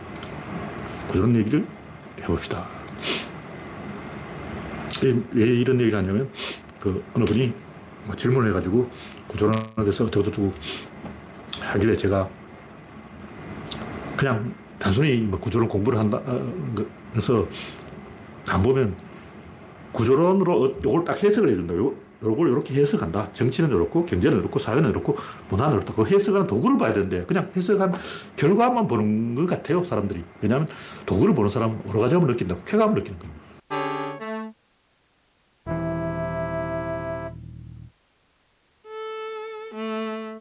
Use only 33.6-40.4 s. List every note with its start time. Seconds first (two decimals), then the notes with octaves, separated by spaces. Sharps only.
33.71 D3 C#4 G4 G#4 C#5
34.18 A3
35.67 D#1 C3 E3 E4
38.87 A4
39.74 A3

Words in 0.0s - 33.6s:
구조론 얘기를 해봅시다. 왜 이런 얘기를 하냐면, 그, 어느 분이 뭐 질문을 해가지고 구조론에 대해서 저저쩌고 하길래 제가 그냥 단순히 뭐 구조론 공부를 한다, 어, 그래서 안 보면 구조론으로 이걸 딱 해석을 해준다. 요걸 이렇게 해석한다. 정치는 이렇고, 경제는 이렇고, 사회는 이렇고, 문화는 이렇다. 그 해석하는 도구를 봐야 되는데, 그냥 해석한 결과만 보는 것 같아요, 사람들이. 왜냐하면 도구를 보는 사람은 오르가즘을 느낀다고, 쾌감을 느끼는 거예요.